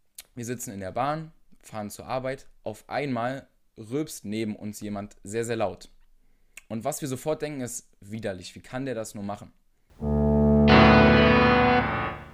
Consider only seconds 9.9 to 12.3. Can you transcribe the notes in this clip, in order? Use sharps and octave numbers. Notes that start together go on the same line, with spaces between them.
D2 A3
A#1 F#2 A2 B3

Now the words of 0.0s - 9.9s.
wir sitzen in der Bahn, fahren zur Arbeit. Auf einmal rülpst neben uns jemand sehr, sehr laut. Und was wir sofort denken, ist widerlich. Wie kann der das nur machen?